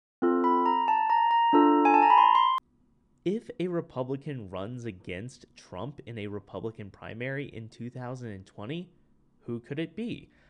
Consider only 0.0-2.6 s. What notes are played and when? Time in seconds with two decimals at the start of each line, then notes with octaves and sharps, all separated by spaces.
0.22 C4 F4 A4
0.44 B5
0.66 A#5
0.88 A5
1.10 A#5
1.31 A#5
1.53 D4 F4 A4
1.85 G#5
1.94 A5
2.02 A#5
2.10 B5
2.18 C6
2.35 C6